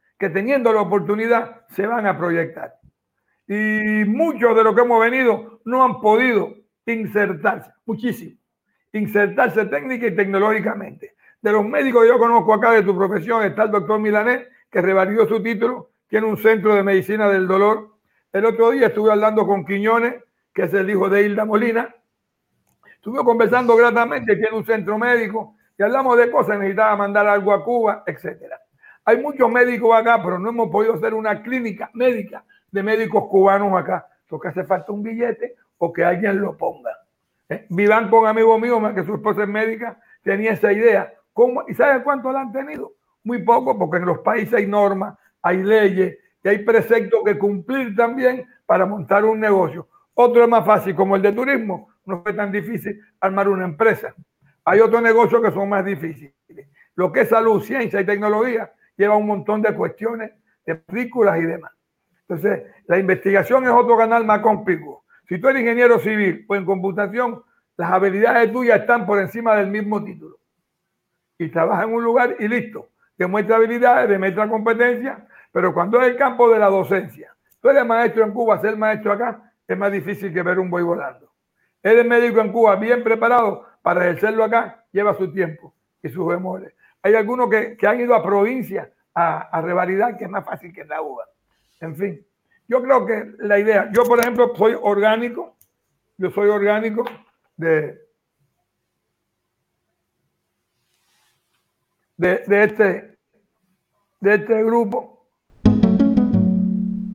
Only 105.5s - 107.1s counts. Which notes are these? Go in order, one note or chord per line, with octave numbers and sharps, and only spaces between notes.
G#2 G#3 B3
F#3 A3
A3 C#4
G#3 B3
G#2 F#3 A3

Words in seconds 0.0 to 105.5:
que teniendo la oportunidad se van a proyectar. Y muchos de los que hemos venido no han podido insertarse, muchísimo, insertarse técnica y tecnológicamente. De los médicos que yo conozco acá de tu profesión está el doctor Milanés, que revalidó su título, tiene un centro de medicina del dolor. El otro día estuve hablando con Quiñones, que es el hijo de Hilda Molina. Estuve conversando gratamente, tiene un centro médico, y hablamos de cosas, necesitaba mandar algo a Cuba, etcétera. Hay muchos médicos acá, pero no hemos podido hacer una clínica médica de médicos cubanos acá. Porque hace falta un billete o que alguien lo ponga. ¿Eh? Vivan con amigo mío, que su esposa es médica, tenía esa idea. ¿Cómo? ¿Y sabe cuánto la han tenido? Muy poco, porque en los países hay normas, hay leyes y hay preceptos que cumplir también para montar un negocio. Otro es más fácil, como el de turismo, no fue tan difícil armar una empresa. Hay otros negocios que son más difíciles. Lo que es salud, ciencia y tecnología lleva un montón de cuestiones, de películas y demás. Entonces, la investigación es otro canal más complejo. Si tú eres ingeniero civil o en computación, las habilidades tuyas están por encima del mismo título. Y trabajas en un lugar y listo. Demuestra habilidades, demuestra competencia, pero cuando es el campo de la docencia, tú eres maestro en Cuba, ser maestro acá, es más difícil que ver un buey volando. Eres médico en Cuba, bien preparado para ejercerlo acá, lleva su tiempo y sus bemoles. Hay algunos que, han ido a provincia a, a, revalidar, que es más fácil que la uva. En fin, yo creo que la idea, yo por ejemplo soy orgánico, yo soy orgánico de, de, este, de este grupo